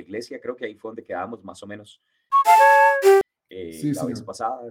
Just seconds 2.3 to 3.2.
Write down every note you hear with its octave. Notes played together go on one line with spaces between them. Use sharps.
C#6
F5 A5
C#5
G4